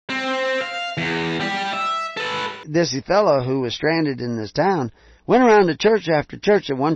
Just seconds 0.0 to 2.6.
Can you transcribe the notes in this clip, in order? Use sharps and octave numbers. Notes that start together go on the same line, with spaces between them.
C4
F5
E2
G3 G4
E5
A4 B4